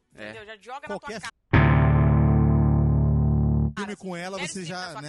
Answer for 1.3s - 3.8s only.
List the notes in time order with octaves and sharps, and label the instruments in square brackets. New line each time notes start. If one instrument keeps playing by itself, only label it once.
[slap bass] D2 A2 C3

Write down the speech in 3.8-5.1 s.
filme assim, com ela, Meryl você Streep já, né?